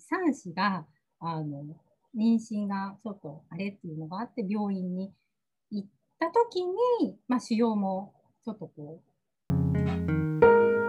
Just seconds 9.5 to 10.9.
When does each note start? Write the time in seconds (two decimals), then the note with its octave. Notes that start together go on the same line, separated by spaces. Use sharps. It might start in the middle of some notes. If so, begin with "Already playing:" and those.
Already playing: F2 C#3
9.75 G#3
10.08 D#3
10.42 G#3 A#4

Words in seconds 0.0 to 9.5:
3子が、あの、妊娠がちょっとあれっていうのがあって、病院に行った時に、まあ、腫瘍もちょっとこう、